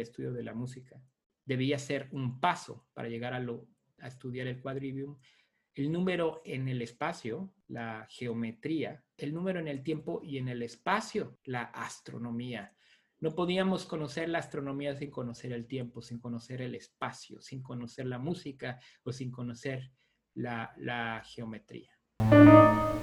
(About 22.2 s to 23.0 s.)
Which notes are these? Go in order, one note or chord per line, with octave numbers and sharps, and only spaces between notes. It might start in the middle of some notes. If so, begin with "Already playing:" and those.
Already playing: A2
D4
D#4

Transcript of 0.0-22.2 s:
estudio de la música, debía ser un paso para llegar a, lo, a estudiar el quadrivium, el número en el espacio, la geometría, el número en el tiempo y en el espacio, la astronomía. No podíamos conocer la astronomía sin conocer el tiempo, sin conocer el espacio, sin conocer la música o sin conocer la, geometría.